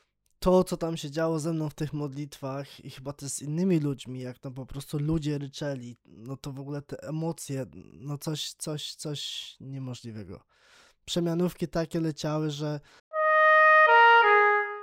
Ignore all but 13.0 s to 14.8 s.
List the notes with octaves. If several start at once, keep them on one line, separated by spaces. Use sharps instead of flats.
D#5
A#4
G#4